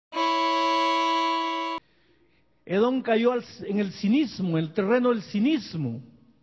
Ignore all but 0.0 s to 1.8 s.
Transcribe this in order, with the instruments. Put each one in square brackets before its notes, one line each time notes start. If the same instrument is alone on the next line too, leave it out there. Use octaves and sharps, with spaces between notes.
[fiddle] E4 C#5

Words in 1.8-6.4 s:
Edom cayó en el cinismo, el terreno del cinismo.